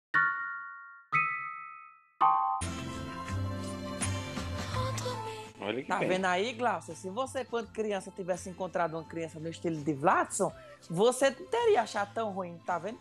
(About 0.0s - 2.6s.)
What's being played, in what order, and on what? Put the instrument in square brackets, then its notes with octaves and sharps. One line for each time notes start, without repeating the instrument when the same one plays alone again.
[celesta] C#6 F6 F#6 A6 A#6
D#6 E6 B6 C#7 D#7
G5 A5 C6 C#6 D#6